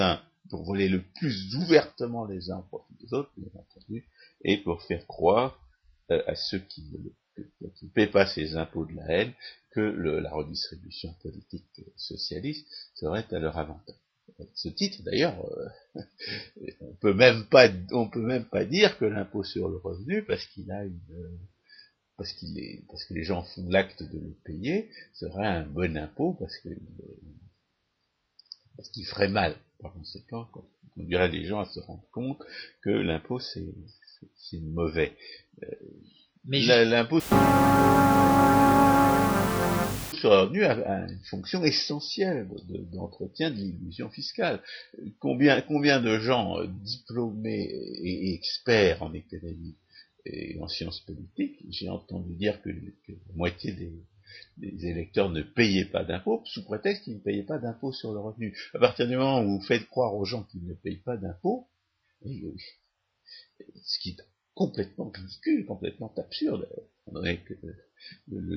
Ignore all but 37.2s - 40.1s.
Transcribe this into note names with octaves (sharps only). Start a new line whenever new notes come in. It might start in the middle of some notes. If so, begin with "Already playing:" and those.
G#1 G2 C3 F3 G3 A3 C#4